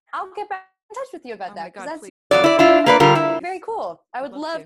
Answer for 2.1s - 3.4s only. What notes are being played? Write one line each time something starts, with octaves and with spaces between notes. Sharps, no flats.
F2 C3 F#3 D5
E4 D5
D4 E4 F4
A#3 B4 D5
D3 G3 F4 A#4
E4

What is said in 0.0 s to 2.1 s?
I'll get back in touch with you about Oh that because that's please.